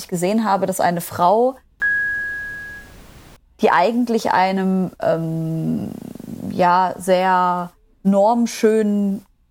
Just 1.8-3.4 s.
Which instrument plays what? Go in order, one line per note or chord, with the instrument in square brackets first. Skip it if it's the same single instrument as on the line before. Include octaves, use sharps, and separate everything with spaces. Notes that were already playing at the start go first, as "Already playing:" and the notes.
[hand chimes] G#6